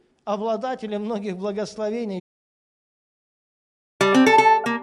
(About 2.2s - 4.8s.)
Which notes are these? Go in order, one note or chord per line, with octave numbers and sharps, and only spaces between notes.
G3
C4
A4
A4
A#3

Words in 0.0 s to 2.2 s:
обладателем многих благословений.